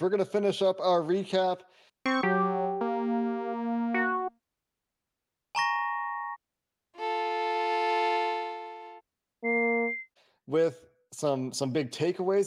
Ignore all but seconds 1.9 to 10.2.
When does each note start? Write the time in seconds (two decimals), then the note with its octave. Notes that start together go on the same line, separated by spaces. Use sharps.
2.06 C4 C#6
2.23 F#3 G4
2.81 A#3
3.94 F#4
5.55 G#5 A#5 C#6 A#6
6.98 F4 A4
9.44 A#3 C7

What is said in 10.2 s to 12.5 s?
with some some big takeaways.